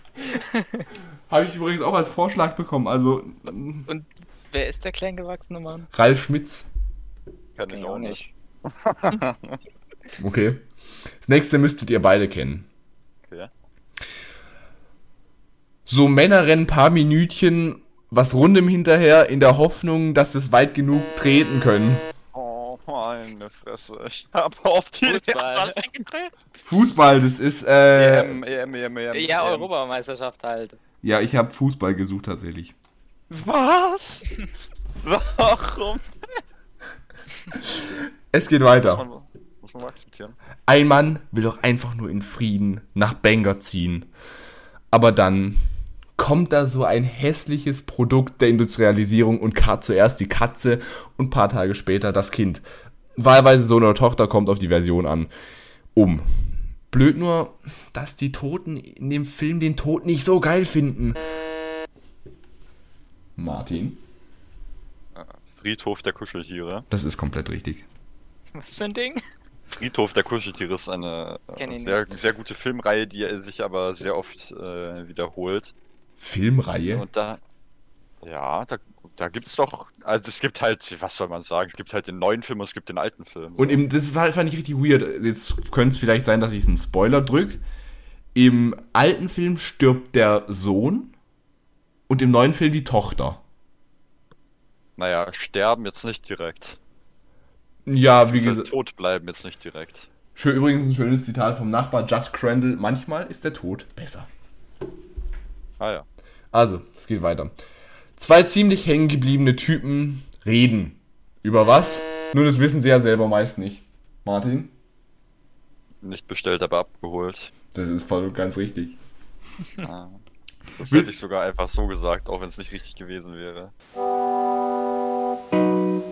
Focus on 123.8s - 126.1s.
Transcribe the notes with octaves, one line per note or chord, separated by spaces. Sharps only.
G3 B3
F#3 D#4 B4